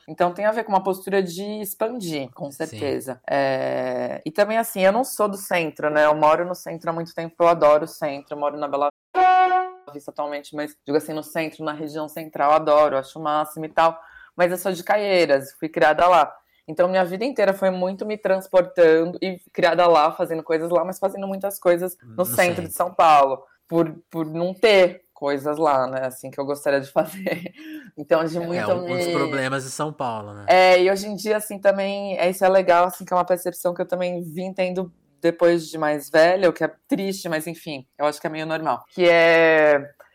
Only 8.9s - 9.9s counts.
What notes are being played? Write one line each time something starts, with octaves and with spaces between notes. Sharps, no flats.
F#4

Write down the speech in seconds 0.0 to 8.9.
Então, tem a ver com uma postura de expandir, com certeza. É, e também, assim, eu não sou do centro, né? Eu moro no centro há muito tempo, eu adoro o centro, eu moro na Bela